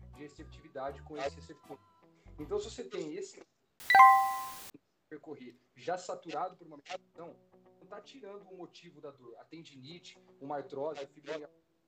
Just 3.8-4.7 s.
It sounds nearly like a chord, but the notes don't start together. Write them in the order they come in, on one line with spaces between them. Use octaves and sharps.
B6 G5 C6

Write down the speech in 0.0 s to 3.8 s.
de receptividade com esse receptor. Então se você tem esse